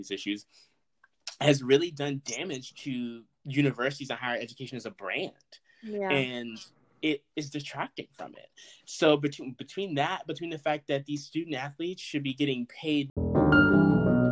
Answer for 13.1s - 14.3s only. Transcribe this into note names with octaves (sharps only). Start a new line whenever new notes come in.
E1
D#2 D3 F#3
G1 F6
G2 E3 G3
B1
B2 F#3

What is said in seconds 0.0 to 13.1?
these issues has really done damage to universities and higher education as a brand yeah. and it is detracting from it. So between between that, between the fact that these student athletes should be getting paid,